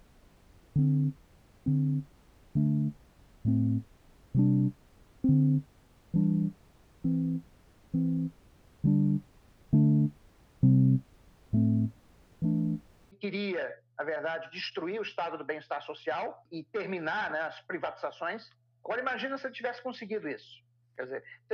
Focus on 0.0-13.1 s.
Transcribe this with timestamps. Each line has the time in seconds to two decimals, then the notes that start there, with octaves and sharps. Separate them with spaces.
0.75 D3 C4
1.66 D3 C4
2.55 D3 A3 D4
3.45 A2 A3 C4
4.34 C3 G3 D4
5.24 D3 C4
6.14 E3 G3 D4
7.04 E3 C4
7.93 E3 C4
8.84 D3 G3 D4
9.73 D3 A3 D4
10.63 C3 G3 C4
11.53 A2 A3 C4
12.42 E3 A3 D4